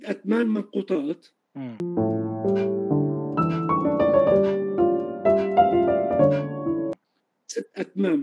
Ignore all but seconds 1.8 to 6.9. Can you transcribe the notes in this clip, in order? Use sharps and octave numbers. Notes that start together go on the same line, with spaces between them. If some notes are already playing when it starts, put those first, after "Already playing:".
Already playing: F3
A2
G3
D3
E3 E6
C#6
D4
D5
C#5
G3 D5
F4
G3 E5
F5
F4
D5
D5
D3 C#5
E4